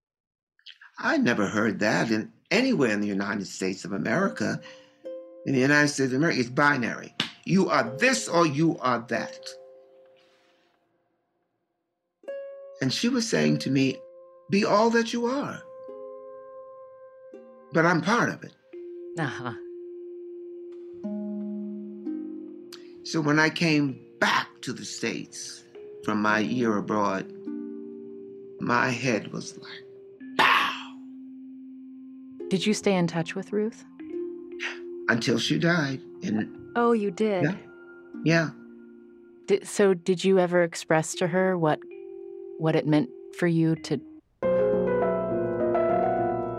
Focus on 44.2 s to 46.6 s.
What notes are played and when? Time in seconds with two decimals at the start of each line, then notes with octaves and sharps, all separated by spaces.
44.43 B1 C5
44.58 G#4
44.73 B1
44.87 B4
45.01 B1 E5
45.31 A#2
45.60 A#2 D#5
45.74 E5
45.89 B1 F5
46.03 F#5
46.18 A#2 F5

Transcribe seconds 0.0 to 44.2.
I never heard that in anywhere in the United States of America. In the United States of America, it's binary. You are this or you are that. And she was saying to me, Be all that you are. But I'm part of it. Uh-huh. So when I came back to the States from my year abroad, my head was like, bow, Did you stay in touch with Ruth? until she died. And Oh, you did. Yeah. yeah, Did, so did you ever express to her what what it meant for you to